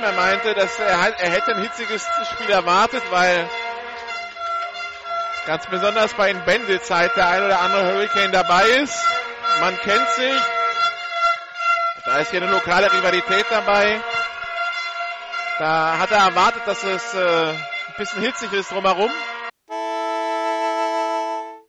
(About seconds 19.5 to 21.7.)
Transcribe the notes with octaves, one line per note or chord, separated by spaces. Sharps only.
E4 A4